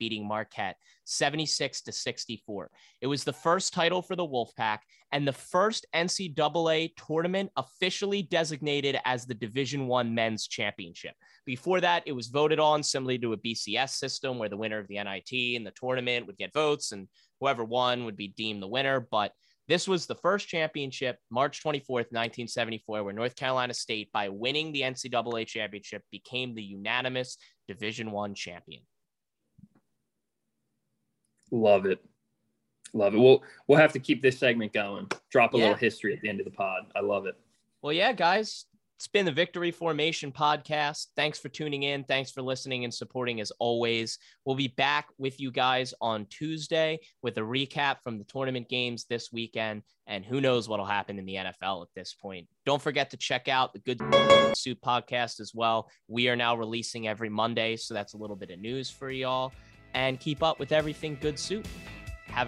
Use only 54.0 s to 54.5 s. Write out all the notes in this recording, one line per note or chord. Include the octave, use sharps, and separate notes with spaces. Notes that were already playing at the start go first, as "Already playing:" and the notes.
Already playing: C#2 B2 A3
C#5
C#5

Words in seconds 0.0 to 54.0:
beating Marquette 76 to 64. It was the first title for the Wolfpack and the first NCAA tournament officially designated as the Division 1 men's championship. Before that, it was voted on similarly to a BCS system where the winner of the NIT and the tournament would get votes and whoever won would be deemed the winner, but this was the first championship, March 24th, 1974, where North Carolina State, by winning the NCAA championship, became the unanimous Division One champion. Love it. Love it. We'll we'll have to keep this segment going. Drop a yeah. little history at the end of the pod. I love it. Well, yeah, guys. It's been the Victory Formation podcast. Thanks for tuning in. Thanks for listening and supporting as always. We'll be back with you guys on Tuesday with a recap from the tournament games this weekend. And who knows what'll happen in the NFL at this point. Don't forget to check out the Good